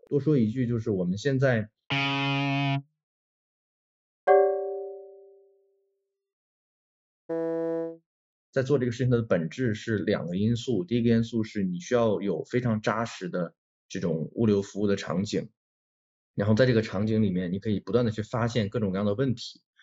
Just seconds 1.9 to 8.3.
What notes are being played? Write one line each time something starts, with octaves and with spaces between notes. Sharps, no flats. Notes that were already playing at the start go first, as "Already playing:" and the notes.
C#3
G4 G#4 C#5 D5 F#5
E3